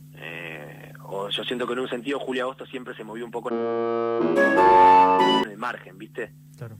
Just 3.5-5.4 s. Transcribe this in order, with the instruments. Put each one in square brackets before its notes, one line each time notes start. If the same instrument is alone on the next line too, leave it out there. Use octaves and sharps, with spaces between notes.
[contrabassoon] A#2
E2
[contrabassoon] C#2 [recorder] C#5
[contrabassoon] F#2 [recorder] A5
[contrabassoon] A1 [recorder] B5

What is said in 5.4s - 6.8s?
en el margen, ¿viste? Claro.